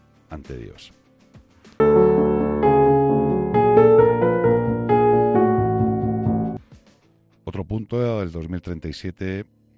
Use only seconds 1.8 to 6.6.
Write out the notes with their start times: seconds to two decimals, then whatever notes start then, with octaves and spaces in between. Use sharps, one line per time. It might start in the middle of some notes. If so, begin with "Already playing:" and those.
Already playing: D2 A4
1.96 F#3
2.17 D2
2.40 D2
2.63 C#3 G#4
2.86 C#3
3.09 D2
3.31 F#3
3.53 A#1 G#4
3.76 A#2 A4
3.98 A#1 A#4
4.21 F3 B4
4.44 A#1 A#4
4.67 A#1
4.89 A#1 G#4
5.13 A#2
5.34 A2 F#4
5.58 A1
5.80 A1
6.03 A1
6.26 A1